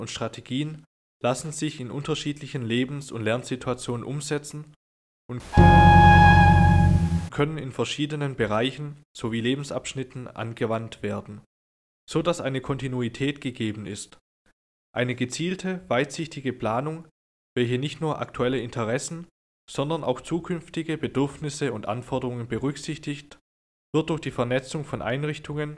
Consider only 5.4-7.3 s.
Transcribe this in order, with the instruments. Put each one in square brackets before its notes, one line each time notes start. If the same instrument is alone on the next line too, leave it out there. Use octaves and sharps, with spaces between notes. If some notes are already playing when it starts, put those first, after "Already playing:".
[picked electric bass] F#1 [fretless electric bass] E2 F3 [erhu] G#5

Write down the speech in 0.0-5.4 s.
und Strategien lassen sich in unterschiedlichen Lebens- und Lernsituationen umsetzen und